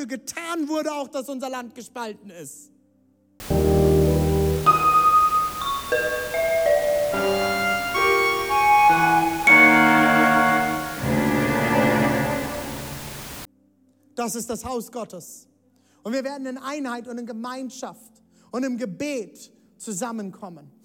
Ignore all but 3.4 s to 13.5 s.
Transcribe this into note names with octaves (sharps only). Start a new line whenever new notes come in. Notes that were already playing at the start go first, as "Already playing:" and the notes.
D#2 D#3 G3 D4 F4 G4
A#3 G4 B4
D#6
C#6
B4
E5
D5
G2 G3 C#4 F5
F4 G4 A#4 C#6
G#5 C#6
E3 F#5
D#3 A#3 C#5 F5 F#5 C#7
D2 A#2 C#3 D4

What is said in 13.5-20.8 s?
Das ist das Haus Gottes. Und wir werden in Einheit und in Gemeinschaft und im Gebet zusammenkommen.